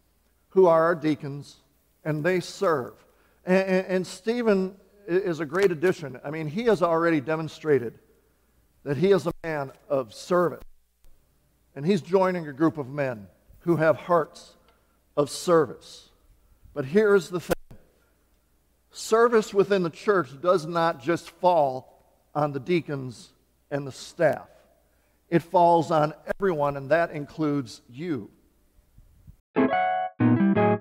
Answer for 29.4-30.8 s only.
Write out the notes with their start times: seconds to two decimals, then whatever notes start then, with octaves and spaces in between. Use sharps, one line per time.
29.56 A3 C4 E4 G#4 A4
29.68 C#5 E5 F#5
30.20 A#2 B3 D#4
30.36 G3 E4
30.55 A2 F#3 G#4 D#5 G#5